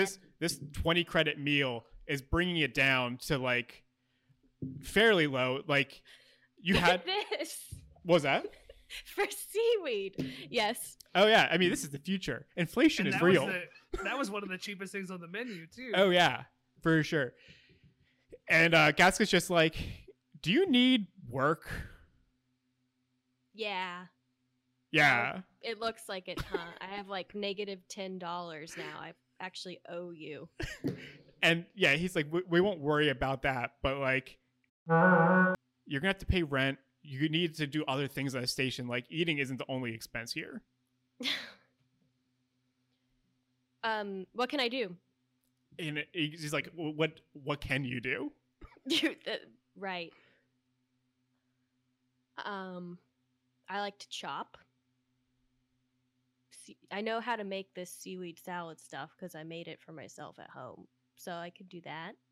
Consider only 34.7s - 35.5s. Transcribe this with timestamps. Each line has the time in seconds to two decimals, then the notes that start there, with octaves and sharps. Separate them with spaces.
34.89 E3
35.02 F#3
35.15 E3
35.29 F#3